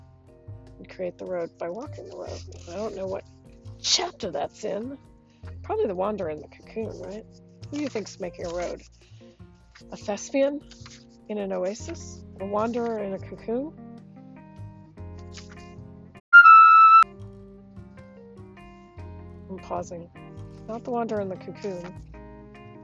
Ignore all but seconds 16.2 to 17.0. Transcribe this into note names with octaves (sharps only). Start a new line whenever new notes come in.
F6
E6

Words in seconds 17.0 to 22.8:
I'm pausing. Not the wanderer in the cocoon.